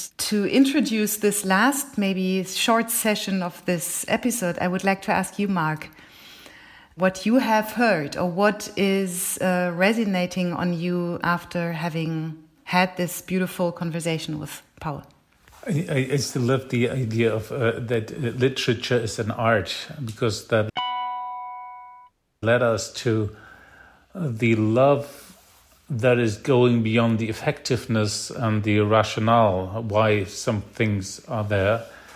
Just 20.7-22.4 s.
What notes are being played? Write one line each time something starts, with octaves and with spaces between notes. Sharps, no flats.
F#5 B5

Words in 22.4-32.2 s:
led us to uh, the love that is going beyond the effectiveness and the rationale why some things are there.